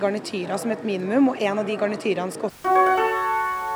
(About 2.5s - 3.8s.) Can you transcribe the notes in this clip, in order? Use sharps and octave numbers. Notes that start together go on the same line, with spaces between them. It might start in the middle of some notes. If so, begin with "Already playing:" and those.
F#4
C#5
F#5
A4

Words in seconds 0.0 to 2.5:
garnityrer som et minimum. Og en av de garnityrene skal